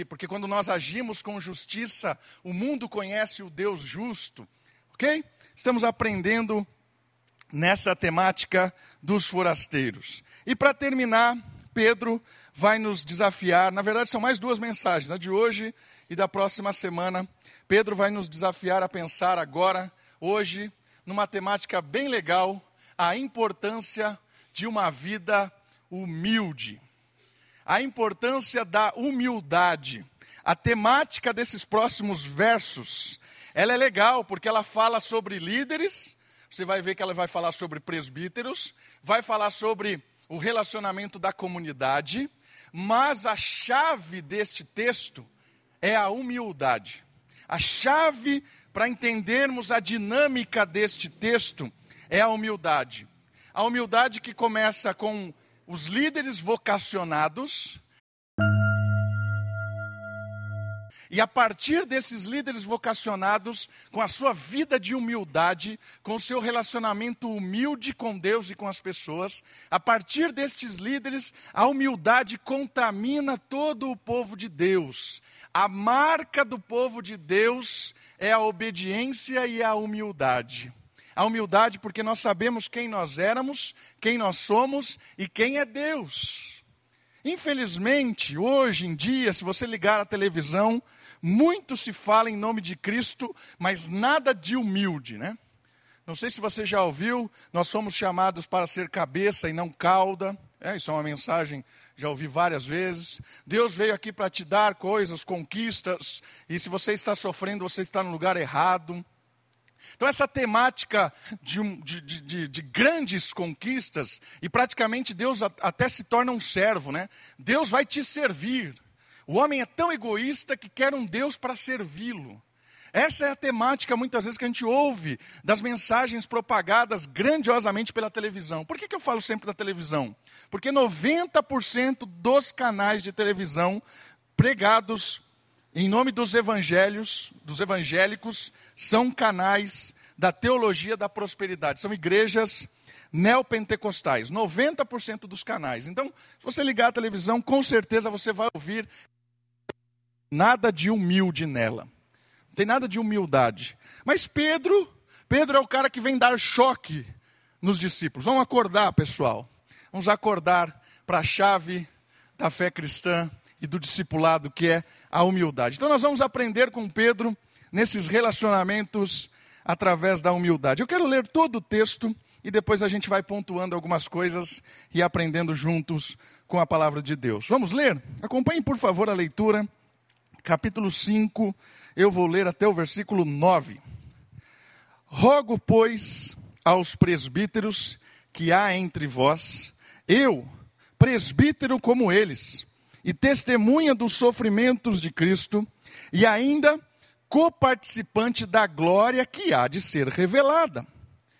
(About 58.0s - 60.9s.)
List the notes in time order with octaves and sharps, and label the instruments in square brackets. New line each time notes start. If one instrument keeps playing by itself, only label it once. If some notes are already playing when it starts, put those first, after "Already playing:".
[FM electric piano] G#2 E5 F6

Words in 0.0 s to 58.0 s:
porque quando nós agimos com justiça, o mundo conhece o Deus justo. Ok? Estamos aprendendo nessa temática dos forasteiros. E para terminar, Pedro vai nos desafiar, na verdade são mais duas mensagens, a de hoje e da próxima semana. Pedro vai nos desafiar a pensar agora, hoje, numa temática bem legal, a importância de uma vida humilde. A importância da humildade. A temática desses próximos versos ela é legal porque ela fala sobre líderes, você vai ver que ela vai falar sobre presbíteros, vai falar sobre o relacionamento da comunidade, mas a chave deste texto é a humildade. A chave para entendermos a dinâmica deste texto é a humildade. A humildade que começa com os líderes vocacionados,